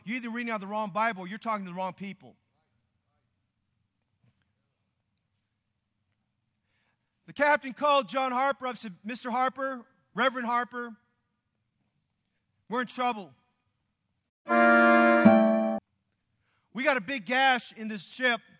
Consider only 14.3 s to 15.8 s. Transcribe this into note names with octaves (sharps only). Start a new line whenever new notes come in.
A#3 E4 F4 D5
A3 G5